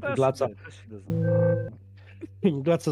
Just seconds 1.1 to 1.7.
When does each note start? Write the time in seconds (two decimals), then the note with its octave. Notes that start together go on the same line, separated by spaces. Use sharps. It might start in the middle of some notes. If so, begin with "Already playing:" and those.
Already playing: A2 E3
1.23 C5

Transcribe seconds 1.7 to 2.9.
Glaca.